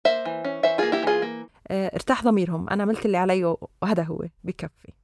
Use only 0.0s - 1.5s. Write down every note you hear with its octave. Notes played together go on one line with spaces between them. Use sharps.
A#3 C5 E5
E3
C#4
E3 C5 E5
A#3 F4 G#4
E4 G4
E3 F4 G#4
A#3